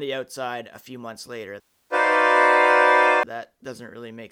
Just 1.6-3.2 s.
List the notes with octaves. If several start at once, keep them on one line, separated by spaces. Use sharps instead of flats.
D#4 F#4 B4 C5 D5 F5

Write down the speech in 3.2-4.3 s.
That doesn't really make